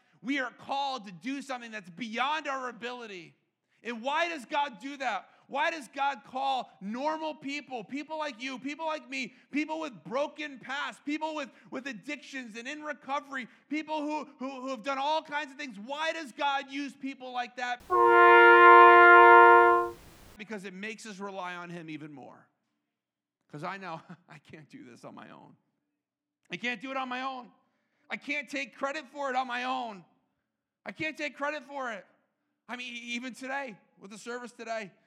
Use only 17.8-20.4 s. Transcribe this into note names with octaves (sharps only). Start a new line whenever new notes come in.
F4 A#4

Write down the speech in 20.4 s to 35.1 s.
Because it makes us rely on Him even more. Because I know I can't do this on my own. I can't do it on my own. I can't take credit for it on my own. I can't take credit for it. I mean, even today, with the service today,